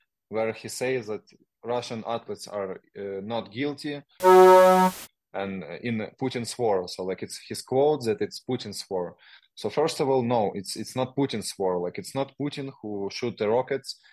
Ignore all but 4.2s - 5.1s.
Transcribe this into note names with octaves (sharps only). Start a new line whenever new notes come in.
F#3